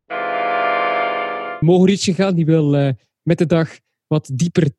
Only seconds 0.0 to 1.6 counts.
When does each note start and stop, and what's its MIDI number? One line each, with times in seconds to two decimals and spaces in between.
0.11 1.56 44
0.11 1.56 48
0.11 1.56 52
0.11 1.56 65
0.11 1.56 74
0.11 1.56 77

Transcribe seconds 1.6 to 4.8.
Mohoric gegaan. Die wil eh, met de dag wat dieper